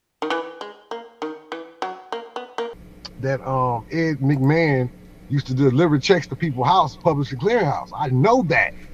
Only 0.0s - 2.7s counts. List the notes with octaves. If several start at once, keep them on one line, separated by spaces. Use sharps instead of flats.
D#3
E3
G#3
A#3
D#3
E3
F#3
A#3
B3
A#3